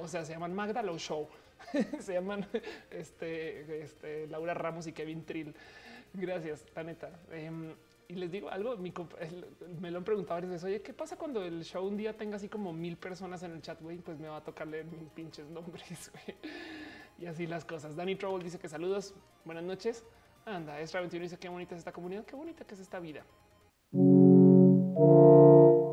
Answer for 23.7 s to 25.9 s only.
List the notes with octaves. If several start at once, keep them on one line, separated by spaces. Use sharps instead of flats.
C#3 F#3
D3 F3 A#4 E5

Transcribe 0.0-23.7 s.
O sea, se llaman Magda Low Show. se llaman este, este, Laura Ramos y Kevin Trill. Gracias, la neta. Em, y les digo algo, me lo han preguntado varias veces, oye, ¿qué pasa cuando el show un día tenga así como mil personas en el chat? Pues me va a tocar leer mis pinches nombres, güey. Y así las cosas. Danny Trouble dice que saludos, buenas noches. Anda, Extra 21 dice qué bonita es esta comunidad, qué bonita que es esta vida.